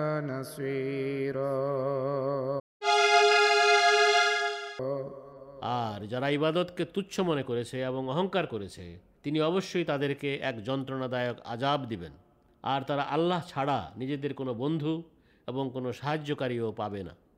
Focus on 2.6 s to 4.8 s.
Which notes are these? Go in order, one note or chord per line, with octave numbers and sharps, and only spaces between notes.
G#4 F5 G#5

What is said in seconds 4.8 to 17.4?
আর যারা ইবাদতকে তুচ্ছ মনে করেছে এবং অহংকার করেছে তিনি অবশ্যই তাদেরকে এক যন্ত্রণাদায়ক আজাব দিবেন আর তারা আল্লাহ ছাড়া নিজেদের কোনো বন্ধু এবং কোনো সাহায্যকারীও পাবে না